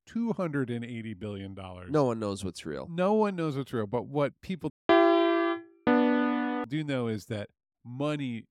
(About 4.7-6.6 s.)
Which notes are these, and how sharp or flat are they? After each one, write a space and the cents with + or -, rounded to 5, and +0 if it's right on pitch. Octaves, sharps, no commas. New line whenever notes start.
E4 +40 G4 -10
B3 -15 D4 +0